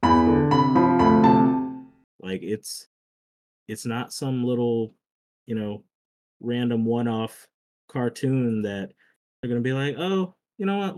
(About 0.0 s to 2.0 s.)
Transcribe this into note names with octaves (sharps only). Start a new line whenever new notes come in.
E2 B5
D3
C3 B5
F3 B5
D2 B5
C3 A5